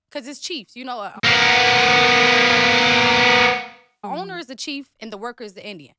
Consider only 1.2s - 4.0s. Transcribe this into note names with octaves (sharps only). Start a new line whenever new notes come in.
A#3 B3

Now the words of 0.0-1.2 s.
Because it's chiefs. You know, an mm-hmm.